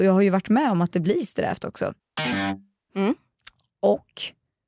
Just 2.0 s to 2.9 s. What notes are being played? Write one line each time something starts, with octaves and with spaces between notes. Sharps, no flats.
D#3
B2
G2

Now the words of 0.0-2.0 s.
och jag har ju varit med om att det blir strävt också.